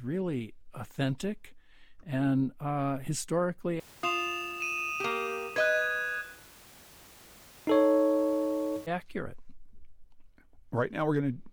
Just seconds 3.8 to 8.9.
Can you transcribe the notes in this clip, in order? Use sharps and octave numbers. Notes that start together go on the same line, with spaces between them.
F4 D#6 E7 F7
D#7 E7
A#3 G4
B4 D#5 F#6 G#6
D#4 A4 C#5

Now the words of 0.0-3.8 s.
really authentic and uh, historically